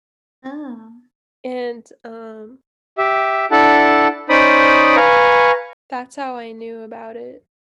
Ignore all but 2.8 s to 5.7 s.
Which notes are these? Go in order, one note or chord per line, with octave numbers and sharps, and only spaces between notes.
G4 E5
D4 E4 A4 F#5 A5
C#4 D#4 C5 D5 B5 D#6
B4 F5 G#5 A#5 C#6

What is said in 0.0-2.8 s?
Oh. And, um,